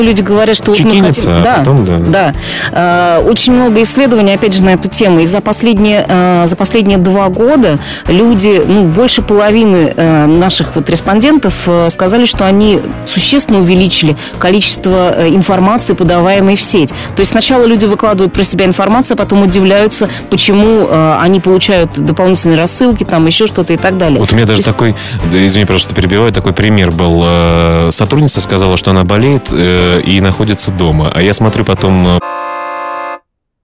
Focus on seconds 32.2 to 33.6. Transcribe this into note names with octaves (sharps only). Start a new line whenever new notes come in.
D4 F4 C5 C#5 D#6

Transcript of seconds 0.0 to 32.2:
люди говорят, что мы хотим... А да, потом, да. да. Э, очень много исследований, опять же, на эту тему. И за последние, э, за последние два года люди, ну, больше половины наших вот респондентов сказали, что они существенно увеличили количество информации, подаваемой в сеть. То есть сначала люди выкладывают про себя информацию, а потом удивляются, почему они получают дополнительные рассылки, там еще что-то и так далее. Вот у меня даже такой, да, извини, пожалуйста, перебиваю, такой пример был. Э, сотрудница сказала, что она болеет э, и находится дома. А я смотрю потом э,